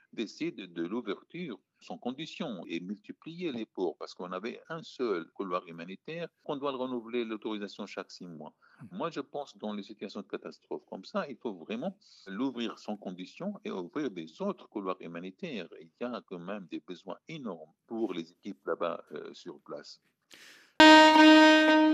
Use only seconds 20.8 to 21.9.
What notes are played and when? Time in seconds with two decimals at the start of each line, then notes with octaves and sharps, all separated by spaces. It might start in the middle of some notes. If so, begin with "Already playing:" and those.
Already playing: D#4
21.17 D#4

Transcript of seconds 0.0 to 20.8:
décident de l'ouverture sans condition et multiplier les ports parce qu'on avait un seul couloir humanitaire qu'on doit renouveler l'autorisation chaque six mois. Moi, je pense dans les situations de catastrophe comme ça, il faut vraiment l'ouvrir sans condition et ouvrir des autres couloirs humanitaires. Il y a même des besoins énormes pour les équipes là-bas euh, sur place.